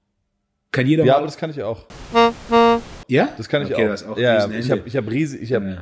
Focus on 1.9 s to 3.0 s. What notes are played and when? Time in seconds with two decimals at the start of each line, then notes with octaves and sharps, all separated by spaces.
2.15 A#3
2.52 A#3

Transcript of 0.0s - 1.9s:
Kann jeder Ja, mal. aber das kann ich auch.